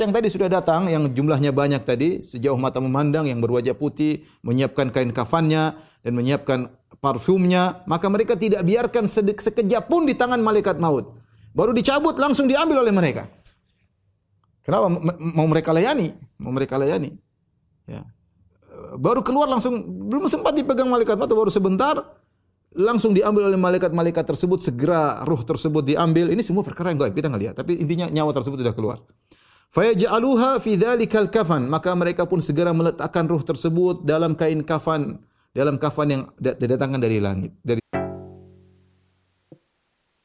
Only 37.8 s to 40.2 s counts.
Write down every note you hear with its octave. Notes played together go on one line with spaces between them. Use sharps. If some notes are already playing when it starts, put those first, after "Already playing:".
F#2 C#3 E4 F#4 E5 G5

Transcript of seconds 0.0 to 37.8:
yang tadi sudah datang, yang jumlahnya banyak tadi, sejauh mata memandang, yang berwajah putih, menyiapkan kain kafannya, dan menyiapkan parfumnya, maka mereka tidak biarkan sekejap pun di tangan malaikat maut. Baru dicabut, langsung diambil oleh mereka. Kenapa? Mau mereka layani. Mau mereka layani. Ya. Baru keluar langsung, belum sempat dipegang malaikat maut, baru sebentar, langsung diambil oleh malaikat-malaikat tersebut segera ruh tersebut diambil. Ini semua perkara yang gaib kita nggak lihat tapi intinya nyawa tersebut sudah keluar. Fayaj'aluha fi dzalikal kafan maka mereka pun segera meletakkan ruh tersebut dalam kain kafan dalam kafan yang didatangkan dari langit dari